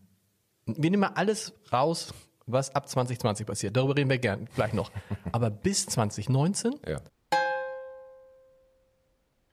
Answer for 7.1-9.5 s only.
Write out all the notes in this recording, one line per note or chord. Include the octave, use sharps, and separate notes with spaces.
C5 G#5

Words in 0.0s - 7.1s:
wir nehmen mal alles raus, was ab 2020 passiert. Darüber reden wir gern gleich noch. Aber bis 2019 Ja.